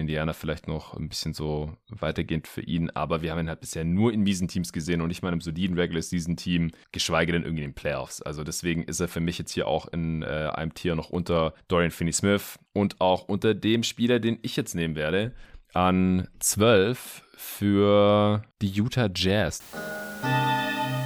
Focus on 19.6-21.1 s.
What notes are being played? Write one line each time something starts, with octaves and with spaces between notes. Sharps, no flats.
D#2 G#3
C3 G#3 C4 D4 G4 A#4 D#5 A5